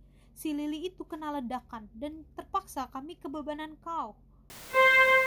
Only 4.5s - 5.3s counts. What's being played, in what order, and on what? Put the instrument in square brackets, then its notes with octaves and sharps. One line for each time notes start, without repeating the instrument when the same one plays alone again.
[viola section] C5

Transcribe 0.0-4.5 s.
si Lily itu kena ledakan dan terpaksa kami kebebanan kau.